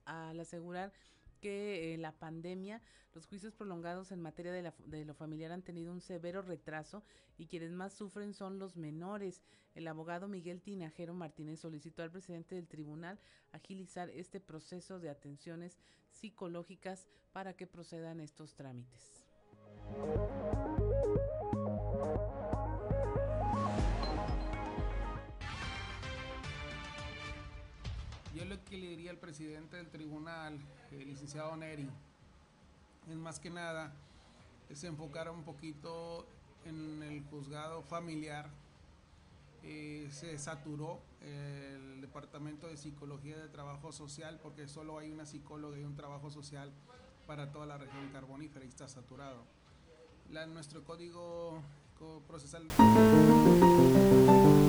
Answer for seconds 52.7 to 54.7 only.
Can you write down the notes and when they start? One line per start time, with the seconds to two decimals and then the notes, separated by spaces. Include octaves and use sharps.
52.79 A2 A#5
52.95 A3
53.12 D#3
53.29 A#3
53.45 F3
53.62 F3 A#5
53.78 C3
53.95 G3
54.11 C3
54.28 G3 A5
54.44 D3